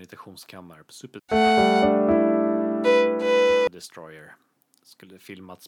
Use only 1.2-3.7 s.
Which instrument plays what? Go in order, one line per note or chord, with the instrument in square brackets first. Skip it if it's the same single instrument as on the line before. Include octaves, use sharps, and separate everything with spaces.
[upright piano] A3 [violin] F#5
[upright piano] G3
D4
E4
[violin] B4
B4